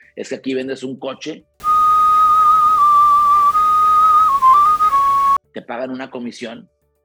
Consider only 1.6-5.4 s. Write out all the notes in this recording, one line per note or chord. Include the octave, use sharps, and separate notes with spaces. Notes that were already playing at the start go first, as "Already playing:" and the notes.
D#6
D6
D#6
C#6
C6
D6
D#6
D#6
C#6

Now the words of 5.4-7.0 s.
te pagan una comisión